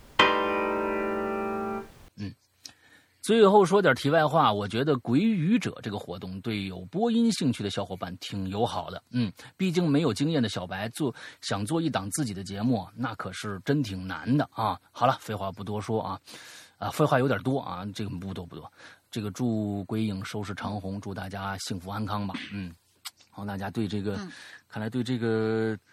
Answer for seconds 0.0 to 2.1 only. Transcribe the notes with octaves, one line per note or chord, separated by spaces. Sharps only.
A2 G3 D#4 B4 C6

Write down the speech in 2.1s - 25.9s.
嗯，最后说点题外话，我觉得“鬼语者”这个活动对有播音兴趣的小伙伴挺友好的。嗯，毕竟没有经验的小白做想做一档自己的节目，那可是真挺难的啊！好了，废话不多说啊。啊，废话有点多啊，这个不多不多。这个祝鬼影收视长虹，祝大家幸福安康吧。嗯，好，大家对这个，看来对这个